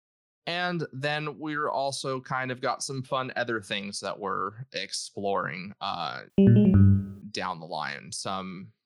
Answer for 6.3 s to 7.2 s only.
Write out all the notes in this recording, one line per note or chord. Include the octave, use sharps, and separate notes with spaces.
G3
A#2
G#3
F#3
G2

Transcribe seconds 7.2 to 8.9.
down the line. Some,